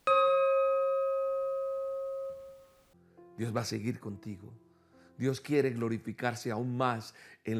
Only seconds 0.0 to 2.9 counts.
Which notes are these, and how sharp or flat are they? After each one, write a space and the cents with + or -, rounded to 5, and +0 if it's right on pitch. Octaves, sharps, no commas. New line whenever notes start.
C#5 -45 D#6 +25